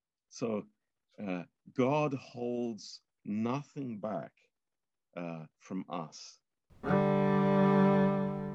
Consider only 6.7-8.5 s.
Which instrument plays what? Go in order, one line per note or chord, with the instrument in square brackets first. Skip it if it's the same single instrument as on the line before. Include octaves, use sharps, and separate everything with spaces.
[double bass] D3 G3